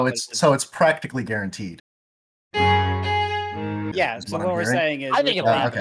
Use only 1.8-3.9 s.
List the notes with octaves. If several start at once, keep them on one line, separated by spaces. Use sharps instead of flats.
F#2 C#3 G#4
G#4
G#2 D#3